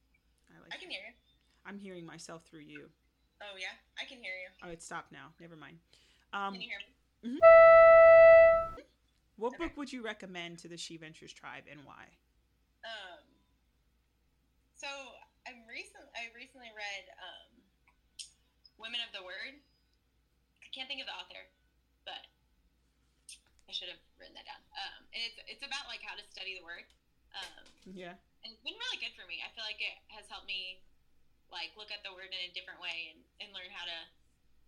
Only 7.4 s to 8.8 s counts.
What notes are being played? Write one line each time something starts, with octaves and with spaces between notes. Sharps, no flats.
E5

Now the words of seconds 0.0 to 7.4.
I like. I can hear you. I'm hearing myself through you. Oh yeah, I can hear you. Oh, it stopped now. Never mind. Um, Can you hear me?